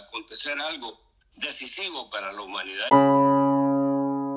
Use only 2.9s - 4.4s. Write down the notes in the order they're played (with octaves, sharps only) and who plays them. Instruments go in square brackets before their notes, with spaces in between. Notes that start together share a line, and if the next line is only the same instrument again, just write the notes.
[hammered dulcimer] C#3 B5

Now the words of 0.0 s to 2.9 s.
acontecer algo decisivo para la humanidad